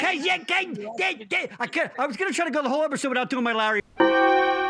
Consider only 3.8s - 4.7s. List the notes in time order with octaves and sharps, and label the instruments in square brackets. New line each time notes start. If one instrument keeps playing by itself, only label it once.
[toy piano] E4 [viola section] F#4 G5 [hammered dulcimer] G4 [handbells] C5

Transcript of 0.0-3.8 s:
Okay, yeah, okay, yeah, yeah. I, can I was gonna try to go the whole episode without doing my Larry